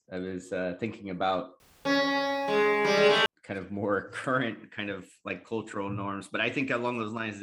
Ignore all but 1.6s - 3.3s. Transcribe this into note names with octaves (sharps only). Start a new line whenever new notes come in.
C#4
G#3
G3
G#3
A3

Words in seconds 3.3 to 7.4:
kind of more current kind of like cultural norms, but I think along those lines,